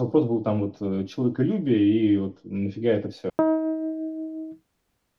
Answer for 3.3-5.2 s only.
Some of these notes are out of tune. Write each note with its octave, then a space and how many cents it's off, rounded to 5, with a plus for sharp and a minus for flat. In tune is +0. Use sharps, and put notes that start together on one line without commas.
D#4 +35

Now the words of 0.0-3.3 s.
Вопрос был там вот э, человеколюбие и вот нафига это все.